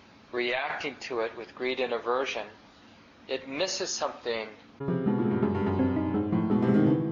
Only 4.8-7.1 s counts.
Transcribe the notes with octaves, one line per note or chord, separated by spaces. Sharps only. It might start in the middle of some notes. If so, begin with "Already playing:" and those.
Already playing: C#3
C3 F3
B2 G#3
A#2
G#3
G2
F#2 G#3
G2
G#3
F#2
G2 C4
D#4
G#2 G#3
A2 F3
B2 G#3
C3
G#3
D#3
C#3 E3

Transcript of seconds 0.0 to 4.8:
reacting to it with greed and aversion, it misses something